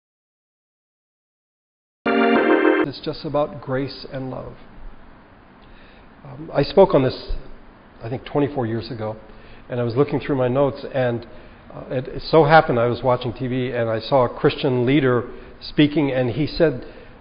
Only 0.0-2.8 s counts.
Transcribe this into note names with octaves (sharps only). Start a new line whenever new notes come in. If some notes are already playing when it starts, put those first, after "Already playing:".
A#3 C#4 G4 A#4 D5 F5
D#4 F4 G4 A4 C5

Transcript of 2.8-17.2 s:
it's just about grace and love. Um, I spoke on this, I think, 24 years ago, and I was looking through my notes, and uh, it, it so happened I was watching TV and I saw a Christian leader speaking, and he said